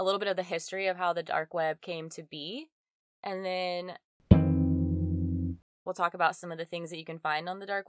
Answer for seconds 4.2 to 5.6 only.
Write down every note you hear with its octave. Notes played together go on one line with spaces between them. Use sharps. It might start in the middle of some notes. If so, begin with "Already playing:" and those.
F2 D#3 E3 C4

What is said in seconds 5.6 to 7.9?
we'll talk about some of the things that you can find on the dark